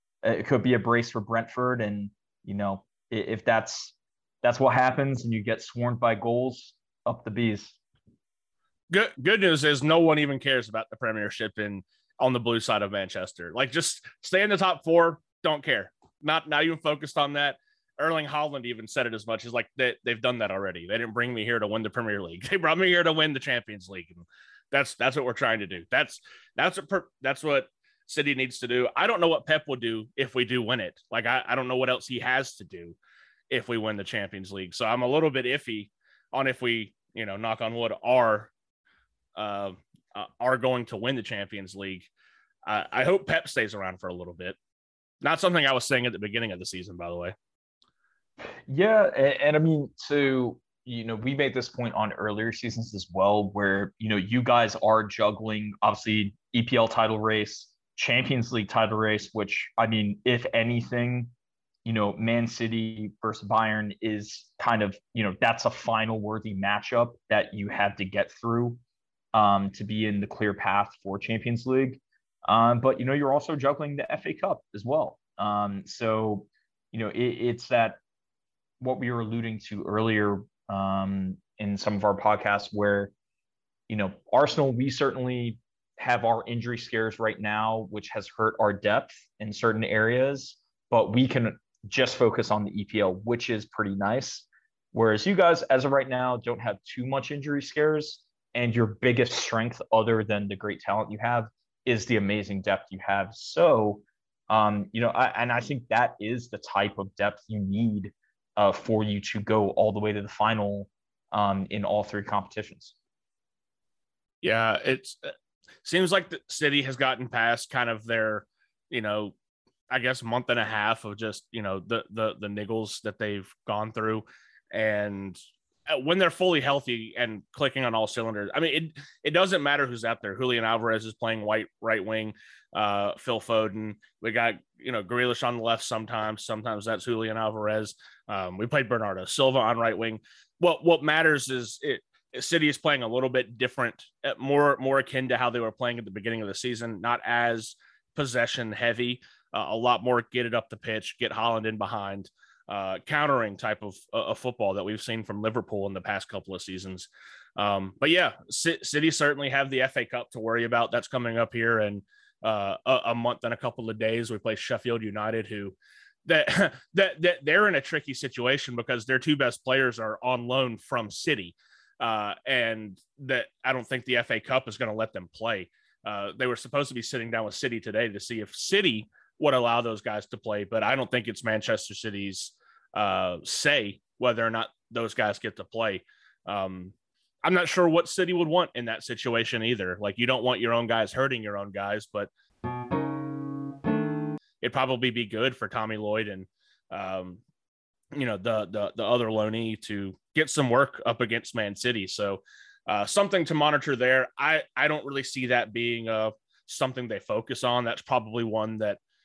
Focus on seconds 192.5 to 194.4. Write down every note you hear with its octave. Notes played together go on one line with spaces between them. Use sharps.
B2
C#3 C#4 D#4 A#4
D#3 A3 D4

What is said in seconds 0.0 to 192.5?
It could be a brace for Brentford, and you know, if that's that's what happens, and you get swarmed by goals, up the bees. Good good news is no one even cares about the Premiership in on the blue side of Manchester. Like, just stay in the top four. Don't care. Not not even focused on that. Erling Haaland even said it as much He's like they, they've done that already. They didn't bring me here to win the Premier League. They brought me here to win the Champions League. And that's that's what we're trying to do. That's that's what that's what City needs to do. I don't know what Pep would do if we do win it. Like I, I don't know what else he has to do if we win the Champions League. So I'm a little bit iffy on if we, you know, knock on wood, are uh, uh are going to win the Champions League. I hope Pep stays around for a little bit. Not something I was saying at the beginning of the season, by the way. Yeah, and, and I mean, so you know, we made this point on earlier seasons as well, where you know you guys are juggling obviously EPL title race, Champions League title race, which I mean, if anything, you know, Man City versus Bayern is kind of you know that's a final worthy matchup that you have to get through um, to be in the clear path for Champions League. Um, but you know, you're also juggling the FA Cup as well. Um, so you know, it, it's that what we were alluding to earlier um, in some of our podcasts, where you know Arsenal, we certainly have our injury scares right now, which has hurt our depth in certain areas, but we can just focus on the EPL, which is pretty nice. Whereas you guys, as of right now, don't have too much injury scares, and your biggest strength, other than the great talent you have, is the amazing depth you have. So, um, you know, I, and I think that is the type of depth you need uh, for you to go all the way to the final um, in all three competitions. Yeah, it uh, seems like the city has gotten past kind of their, you know, I guess month and a half of just you know the the the niggles that they've gone through, and when they're fully healthy and clicking on all cylinders, I mean, it it doesn't matter who's out there. Julian Alvarez is playing white right wing. Uh, Phil Foden. We got you know Grealish on the left sometimes. Sometimes that's Julian Alvarez. Um, we played Bernardo Silva on right wing. What what matters is it. City is playing a little bit different, uh, more more akin to how they were playing at the beginning of the season. Not as possession heavy. Uh, a lot more get it up the pitch, get Haaland in behind uh, countering type of, uh, of football that we've seen from Liverpool in the past couple of seasons. Um, but yeah, C- City certainly have the FA Cup to worry about. That's coming up here in uh, a, a, month and a couple of days. We play Sheffield United, who that, that that they're in a tricky situation because their two best players are on loan from City, uh, and that I don't think the FA Cup is going to let them play. Uh, they were supposed to be sitting down with City today to see if City would allow those guys to play. But I don't think it's Manchester City's uh, say whether or not those guys get to play. Um, I'm not sure what City would want in that situation either. Like you don't want your own guys hurting your own guys, but